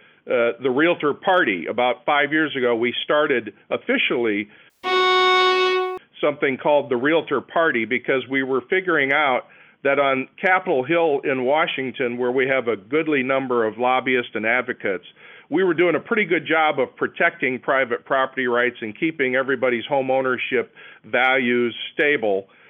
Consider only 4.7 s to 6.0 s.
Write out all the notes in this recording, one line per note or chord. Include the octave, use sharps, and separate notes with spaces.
F#4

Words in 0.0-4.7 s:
uh, the Realtor Party. About five years ago, we started officially